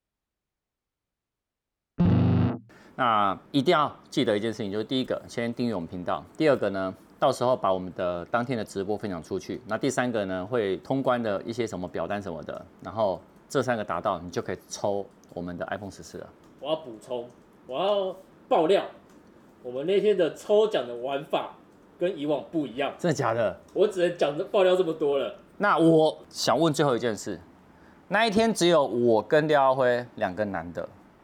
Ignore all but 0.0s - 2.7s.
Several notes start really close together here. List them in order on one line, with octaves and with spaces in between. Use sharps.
F3 G2 B2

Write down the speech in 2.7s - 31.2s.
那一定要记得一件事情，就是第一个先订阅我们频道，第二个呢，到时候把我们的当天的直播分享出去。那第三个呢，会通关的一些什么表单什么的，然后。这三个达到，你就可以抽我们的 iPhone 十四了。我要补充，我要爆料，我们那天的抽奖的玩法跟以往不一样。真的假的？我只能讲这爆料这么多了。那我想问最后一件事，那一天只有我跟廖耀辉两个男的，